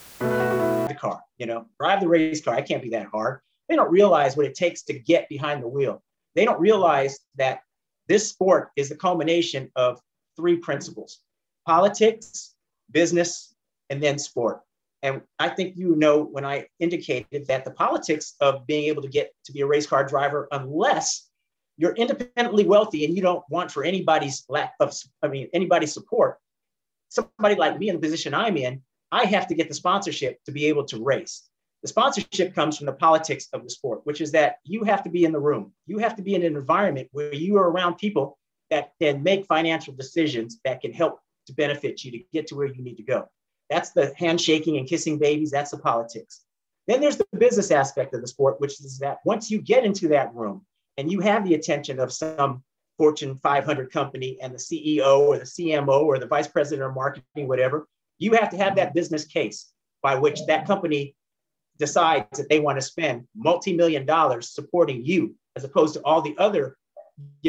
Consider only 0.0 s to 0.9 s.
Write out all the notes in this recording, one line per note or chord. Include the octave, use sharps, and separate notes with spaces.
B2 A3 B4
B4
F#4
F#4
E4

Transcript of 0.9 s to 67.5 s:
the car you know? Drive the race car i can't be that hard. They don't realize what it takes to get behind the wheel. They don't realize that this sport is the culmination of three principles politics business and then sport. And i think you know when i indicated that the politics of being able to get to be a race car driver unless you're independently wealthy and you don't want for anybody's lack of i mean anybody's support somebody like me in the position I'm in, I have to get the sponsorship to be able to race. The sponsorship comes from the politics of the sport, which is that you have to be in the room. You have to be in an environment where you are around people that can make financial decisions that can help to benefit you to get to where you need to go. That's the handshaking and kissing babies. That's the politics. Then there's the business aspect of the sport, which is that once you get into that room and you have the attention of some Fortune 500 company and the CEO or the CMO or the vice president of marketing, whatever, you have to have that business case by which that company decides that they want to spend multi-million dollars supporting you as opposed to all the other you